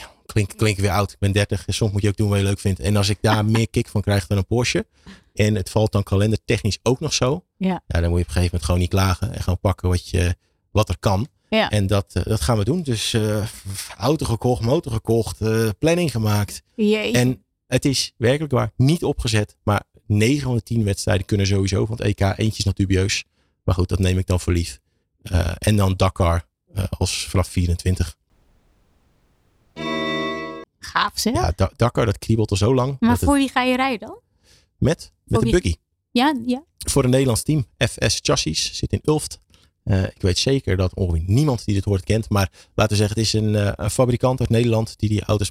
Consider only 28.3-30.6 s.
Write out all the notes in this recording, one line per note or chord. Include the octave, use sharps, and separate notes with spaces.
D#2 E4 C#6